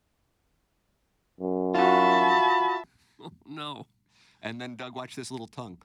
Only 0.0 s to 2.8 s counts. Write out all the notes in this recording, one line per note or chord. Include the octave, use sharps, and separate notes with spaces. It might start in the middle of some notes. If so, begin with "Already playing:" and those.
F#2
F4 F#4 E5 A5 B5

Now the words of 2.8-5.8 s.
no. And then, Doug, watch this little tongue.